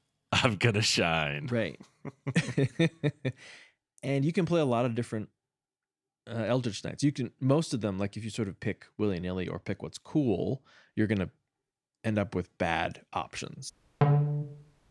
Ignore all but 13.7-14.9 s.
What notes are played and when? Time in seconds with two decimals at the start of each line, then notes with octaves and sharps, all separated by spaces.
14.01 D3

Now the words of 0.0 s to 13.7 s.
I'm gonna shine. Right. and you can play a lot of different uh, Eldritch Knights. You can most of them, like if you sort of pick willy nilly or pick what's cool, you're gonna end up with bad options.